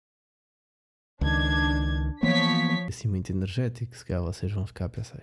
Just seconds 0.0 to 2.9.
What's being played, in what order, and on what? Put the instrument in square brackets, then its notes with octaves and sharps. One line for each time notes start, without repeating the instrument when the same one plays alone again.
[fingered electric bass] C#2 D#3 [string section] D4 G#6
[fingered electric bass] E3 A#3 B3 [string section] F3 C#5 B6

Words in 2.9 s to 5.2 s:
assim muito energético. Se calhar vocês vão ficar a pensar: